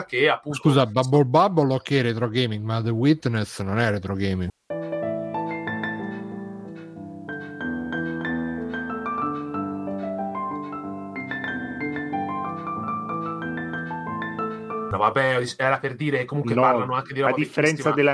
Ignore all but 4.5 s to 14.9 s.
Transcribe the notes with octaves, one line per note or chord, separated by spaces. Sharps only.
E3 D5
D5
A2 E5
E3 A5
C7
A2 A6
A6
G3
G3
E3
G2
D3 G6
E2 G6
E3 G6
G6
E2 A6
A3
G6
A3 E6
D6
D6
D3 E6
G2 E6
G3 D5
E5
G3 G5
C6
D3 C6
E6
G2
C3 C7
A6
A6
E2 G6
D3 C7
A6
G2 G5
C6
E3 D6
D6
A2
E6
D6
E3 D6
E6
E2 G6
A6
E3 G6
A5
A2 C6
A6
A3 E6
A3 D6